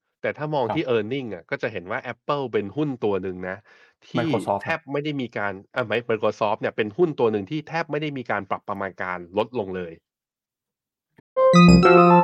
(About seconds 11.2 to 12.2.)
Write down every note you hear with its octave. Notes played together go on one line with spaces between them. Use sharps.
C5
F3 D#6 B6
C2 D#7
F3 F#4 E6
D#6
A5